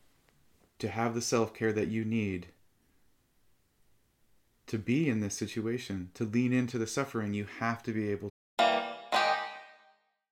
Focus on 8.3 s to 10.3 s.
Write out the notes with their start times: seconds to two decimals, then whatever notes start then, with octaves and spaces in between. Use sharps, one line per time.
8.59 E3 G3 A#3
9.12 D#3 G#3 D#4 G4